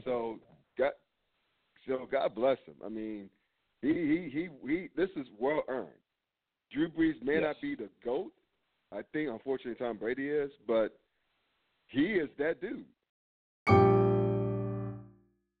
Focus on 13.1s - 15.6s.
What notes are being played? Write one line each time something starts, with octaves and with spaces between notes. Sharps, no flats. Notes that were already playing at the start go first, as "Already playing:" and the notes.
A#1 G3 G5 D6 C#7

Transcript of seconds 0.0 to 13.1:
So God, so God bless him. I mean, he he he, he this is well earned. Drew Brees may Yes. not be the goat. I think unfortunately Tom Brady is, but he is that dude.